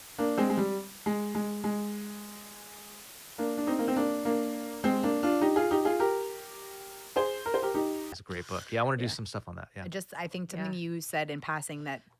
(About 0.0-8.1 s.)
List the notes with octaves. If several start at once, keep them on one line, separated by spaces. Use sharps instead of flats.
A#3 D4
G#3 C4
G#3
G3
G#3
G#3
G#3
A#3 D4
D4
C4 D#4
A#3
C4
A#3 D4
A#3 D4
G#3 C4
A#3 D4
D4 F4
D#4 G4
F4 G#4
D#4 G4
F4 G#4
G4 A#4
G#4 C5
A#4
C5
G4 A#4
D#4 G4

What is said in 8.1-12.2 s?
is a great book. Yeah, I want to do Yeah. some stuff on that. Yeah. I just I think something Yeah. you said in passing that